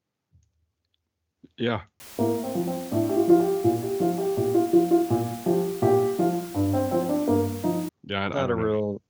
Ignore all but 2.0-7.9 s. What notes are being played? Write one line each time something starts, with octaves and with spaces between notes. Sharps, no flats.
A2 A#3
C4
F3
C4
A2 D4
G4
F4
F3 F4
G4
A#2 F4
G4
F3 F4
G4
A#2 G4
F4
F3 F4
F4
A#2
F3 G4
A#2 G4
F3 F4
G2 D4
C4
F3 C4
C4
D4
G2 A#3
F3 D#4